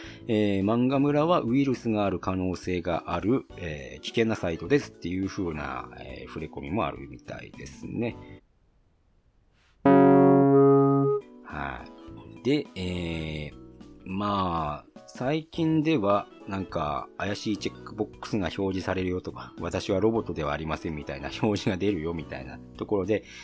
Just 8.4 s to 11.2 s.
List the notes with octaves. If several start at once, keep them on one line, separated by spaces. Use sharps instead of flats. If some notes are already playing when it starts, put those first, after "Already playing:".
C#3 F#3
G#4